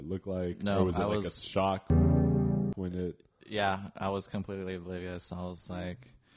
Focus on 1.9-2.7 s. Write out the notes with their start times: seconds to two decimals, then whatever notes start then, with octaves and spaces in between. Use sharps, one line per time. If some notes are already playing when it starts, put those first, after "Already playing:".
Already playing: E2 C#3 G3